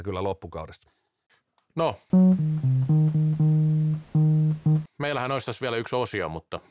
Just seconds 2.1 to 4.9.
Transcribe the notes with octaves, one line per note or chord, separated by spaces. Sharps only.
F#3
D#3
C3
D#3
D#3
D#3
D#3
D#3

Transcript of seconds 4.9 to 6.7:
meillähän olisi tässä vielä yksi osio, mutta